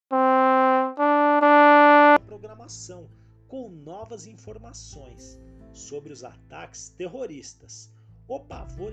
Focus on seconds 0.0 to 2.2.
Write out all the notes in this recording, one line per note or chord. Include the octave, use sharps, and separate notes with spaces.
C4
D4
D4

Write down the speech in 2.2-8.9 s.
a programação com novas informações sobre os ataques terroristas. O pavor